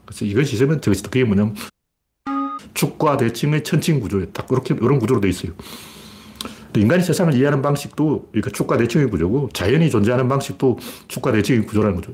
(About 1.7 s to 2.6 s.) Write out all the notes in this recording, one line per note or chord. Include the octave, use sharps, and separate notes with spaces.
C#4 D#6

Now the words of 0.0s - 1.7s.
그래서 이것이 있으면 저것이다. 그게 뭐냐면